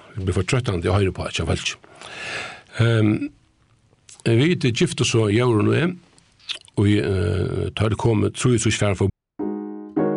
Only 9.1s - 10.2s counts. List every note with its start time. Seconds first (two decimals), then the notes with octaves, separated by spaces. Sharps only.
9.39 G#3 D#4 F#4
9.96 D#3 G#3 F#4 A#4 C#5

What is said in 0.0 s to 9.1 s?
Det blir for trøttende å høyre på at jeg ikke. Um, vi er gift og så gjør hun det, og vi uh, tar det komme tru trus fær for